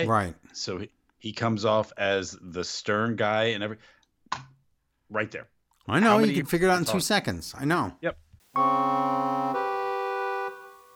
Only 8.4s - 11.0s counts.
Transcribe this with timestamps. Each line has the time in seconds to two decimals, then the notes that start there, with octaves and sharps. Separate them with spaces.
8.56 C#3 C4 C#6
9.53 G4 B4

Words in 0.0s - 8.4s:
Right. So he, he comes off as the stern guy and every. Right there. I know you can figure it out in two seconds. I know. Yep.